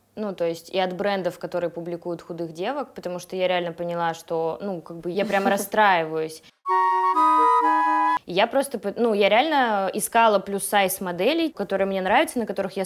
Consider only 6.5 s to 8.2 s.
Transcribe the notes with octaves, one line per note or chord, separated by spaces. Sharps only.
F#4 A#5 C#6
F#4
C#6
D#4 B5 D#6
A#4
D#4 G#5 B5
D#4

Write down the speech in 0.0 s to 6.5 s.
Ну, то есть и от брендов, которые публикуют худых девок, потому что я реально поняла, что, ну, как бы я прямо расстраиваюсь.